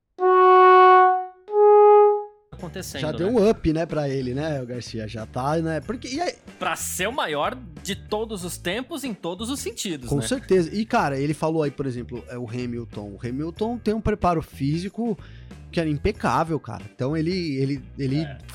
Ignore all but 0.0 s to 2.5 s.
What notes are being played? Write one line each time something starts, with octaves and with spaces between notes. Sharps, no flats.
F#4
G#4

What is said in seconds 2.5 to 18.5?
acontecendo. Já deu né? um up, né, pra ele, né, o Garcia? Já tá, né? Porque. E aí... Pra ser o maior de todos os tempos, em todos os sentidos. Com né? certeza. E, cara, ele falou aí, por exemplo, é o Hamilton. O Hamilton tem um preparo físico que era impecável, cara. Então ele, ele, ele, é.